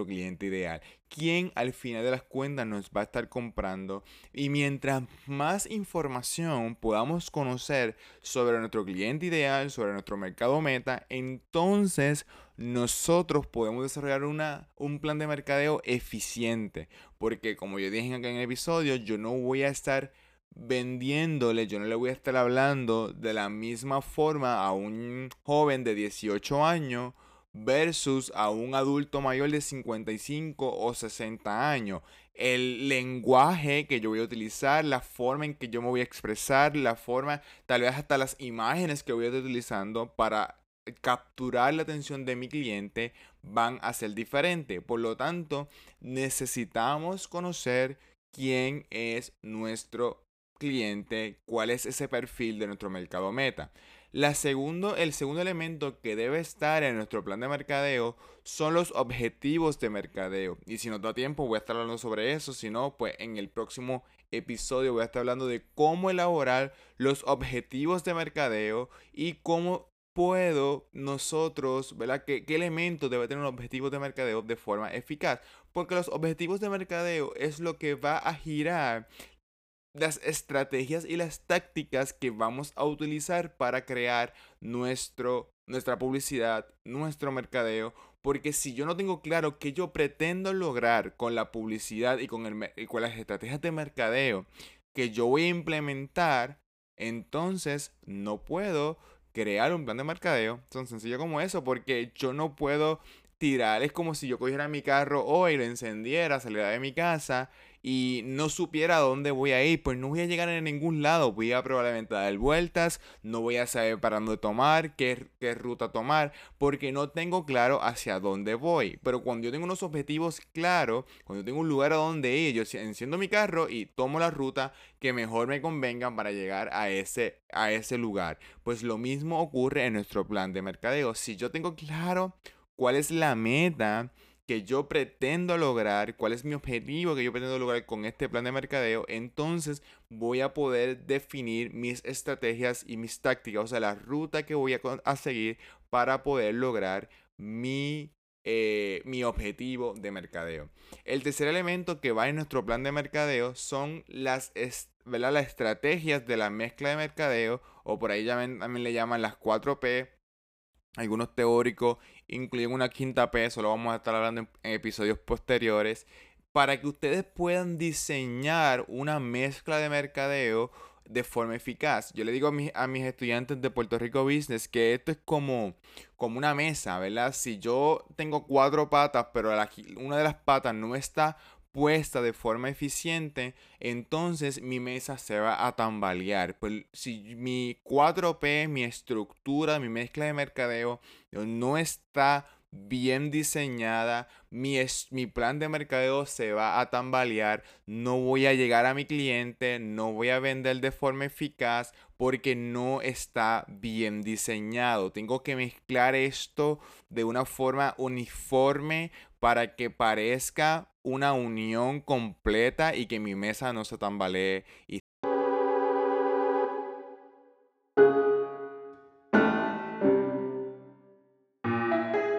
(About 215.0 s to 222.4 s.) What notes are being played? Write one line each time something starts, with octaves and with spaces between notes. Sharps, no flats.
C#4 G4 G#4 B4
C#3 G#4 F#6
A1 A3 F6 F#6
C3 G3
A#2
E4
G#4